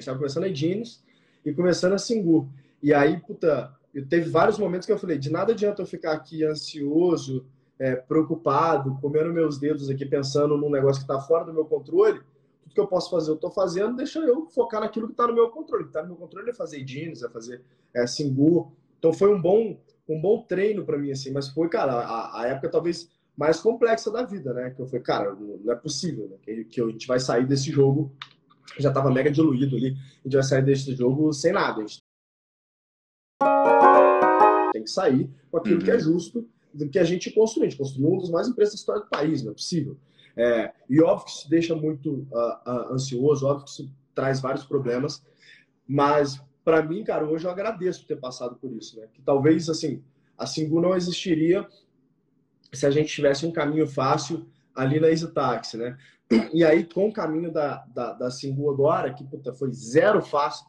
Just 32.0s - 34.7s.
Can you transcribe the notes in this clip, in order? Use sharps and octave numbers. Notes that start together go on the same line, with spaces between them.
C#4 D#5
A#4 D5 G#5
C#4 F#4 C5
B4 C5 D5
D#4 F#5
G#4 D#5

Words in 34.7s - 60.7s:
tem que sair com aquilo uhum. que é uhum. justo do que a gente construiu. A gente construiu uma das mais empresas da história do país, não é possível. É, e óbvio que isso deixa muito uh, uh, ansioso, óbvio que isso traz vários problemas, mas para mim, cara, hoje eu agradeço por ter passado por isso, né? Que talvez, assim, a Singu não existiria se a gente tivesse um caminho fácil ali na Easy Taxi, né? E aí, com o caminho da, da, da Singu agora, que puta, foi zero fácil